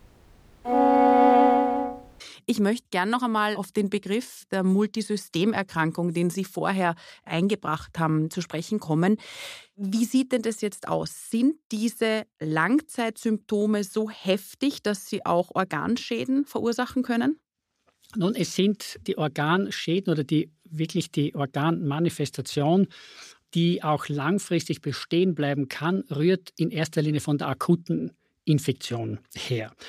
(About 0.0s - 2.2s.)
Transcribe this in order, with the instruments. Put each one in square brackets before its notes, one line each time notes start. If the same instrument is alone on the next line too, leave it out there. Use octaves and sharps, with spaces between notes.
[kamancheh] B3 C#4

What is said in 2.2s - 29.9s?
Ich möchte gern noch einmal auf den Begriff der Multisystemerkrankung, den Sie vorher eingebracht haben, zu sprechen kommen. Wie sieht denn das jetzt aus? Sind diese Langzeitsymptome so heftig, dass sie auch Organschäden verursachen können? Nun, es sind die Organschäden oder die wirklich die Organmanifestation, die auch langfristig bestehen bleiben kann, rührt in erster Linie von der akuten Infektion her.